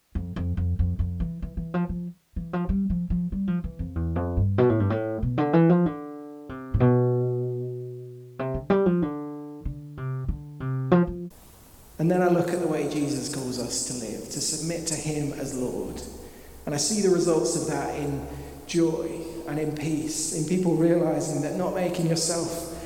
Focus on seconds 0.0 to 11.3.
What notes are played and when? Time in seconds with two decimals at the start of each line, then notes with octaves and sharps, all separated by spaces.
0.15 F2
0.36 F2
0.57 F2
0.79 F2
0.99 F2
1.20 E3
1.42 E3
1.57 E3
1.74 F3
1.89 F3
2.36 E3
2.53 F3
2.69 G3
2.90 F3
3.10 F3
3.32 G3
3.47 F3
3.64 E3
3.79 F2
3.95 E2
4.16 F2
4.37 G2
4.58 B2
4.69 A2
4.80 G2
4.90 A2
5.22 B2
5.38 D3
5.53 E3
5.69 F3
5.86 D3
6.49 C3
6.74 A2
6.80 B2
8.39 C3
8.54 D3
8.70 G3
8.86 F3
9.02 D3
9.65 D3
9.97 C3
10.28 D3
10.60 C3
10.91 F3
11.07 F3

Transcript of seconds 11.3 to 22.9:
And then I look at the way Jesus calls us to live, to submit to Him as Lord. And I see the results of that in joy and in peace, in people realizing that not making yourself